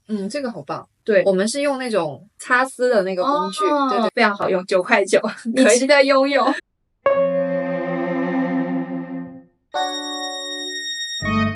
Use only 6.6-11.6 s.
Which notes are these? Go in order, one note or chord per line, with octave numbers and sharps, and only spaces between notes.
F3 C4 C#5
D4 F#4 C#5 A#6
G1 G#2 A3 D#5 C#6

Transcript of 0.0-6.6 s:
嗯，这个好棒。对，我们是用那种擦丝的那个工具，对对，非常好用，九块九，你可以值得拥有。